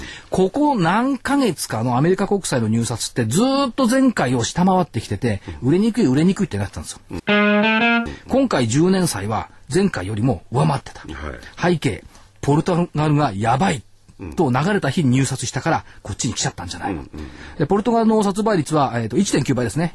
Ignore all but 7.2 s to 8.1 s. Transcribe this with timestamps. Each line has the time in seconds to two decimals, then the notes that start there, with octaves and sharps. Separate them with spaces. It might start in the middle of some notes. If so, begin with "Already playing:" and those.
7.29 G#3
7.63 A3
7.81 A#3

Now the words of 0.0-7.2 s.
ここ何ヶ月かのアメリカ国債の入札ってずーっと前回を下回ってきてて、売れにくい売れにくいってなってたんですよ。